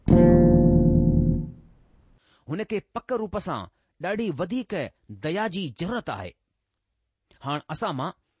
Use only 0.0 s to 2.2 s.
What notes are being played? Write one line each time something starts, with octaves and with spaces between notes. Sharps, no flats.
E1 D#2 F3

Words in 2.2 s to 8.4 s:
हुन खे पक रूप सां ॾाढी वधीक दया जी ज़रूरत आहे हाणे असां मां